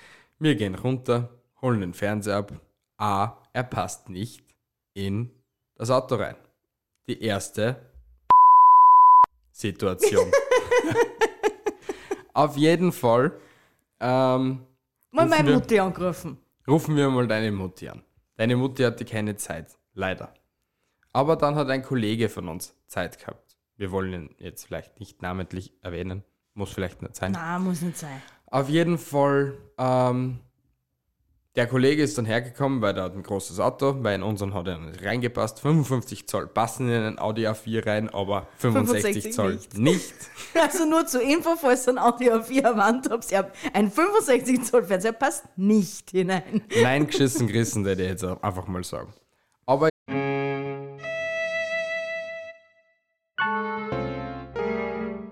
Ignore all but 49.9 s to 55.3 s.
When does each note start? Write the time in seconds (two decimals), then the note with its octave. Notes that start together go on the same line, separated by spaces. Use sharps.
50.09 C#3
51.00 E5
53.38 G#3 A4 A5 C#6 F#6
53.92 C2 C4 C#4 F4
54.56 G3 A3 G#4 A#4